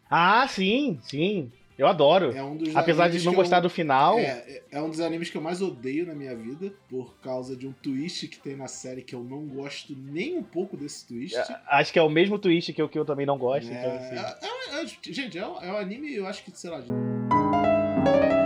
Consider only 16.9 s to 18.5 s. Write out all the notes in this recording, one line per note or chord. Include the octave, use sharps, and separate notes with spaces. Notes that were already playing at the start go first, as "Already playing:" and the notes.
Already playing: B2 G#3
G2 D#3 G#3 B5
F5
E5
F#2 D#3 G3
C#5
D5
D#5
E5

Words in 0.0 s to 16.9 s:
Ah, sim, sim. Eu adoro. É um dos Apesar de não que eu- gostar do final, É, é um dos animes que eu mais odeio na minha vida, por causa de um twist que tem na série que eu não gosto nem um pouco desse twist. acho que é o mesmo twist que eu, que eu também não gosto. É, então, assim. é- é- é- gente, é um, é um anime, eu acho que, sei lá, de